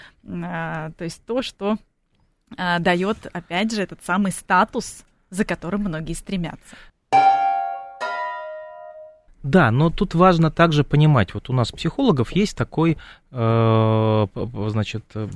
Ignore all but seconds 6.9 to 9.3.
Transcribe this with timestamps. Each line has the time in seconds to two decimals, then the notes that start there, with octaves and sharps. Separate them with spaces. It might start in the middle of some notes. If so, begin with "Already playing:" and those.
7.13 C#5 F5 G5
8.01 D#5 F5 B5